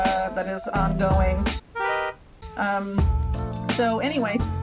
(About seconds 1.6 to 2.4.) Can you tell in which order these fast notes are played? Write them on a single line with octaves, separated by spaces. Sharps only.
A#4 G4 B4 D#5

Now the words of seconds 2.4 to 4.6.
Um, so anyway,